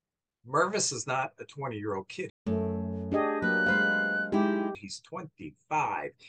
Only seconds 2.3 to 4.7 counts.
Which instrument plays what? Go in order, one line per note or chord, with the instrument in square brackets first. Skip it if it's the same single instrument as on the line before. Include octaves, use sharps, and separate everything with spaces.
[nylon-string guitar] F#2 [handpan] A3
[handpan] D4 G4 D#5 [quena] G#4
[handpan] F#3 A#3 [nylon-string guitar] B4 [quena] F#6
[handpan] G#3 C5 F5 [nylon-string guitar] B3 B4
[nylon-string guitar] G#3 D#4 E4 [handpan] G4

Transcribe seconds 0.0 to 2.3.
Mervis is not a 20 year old kid.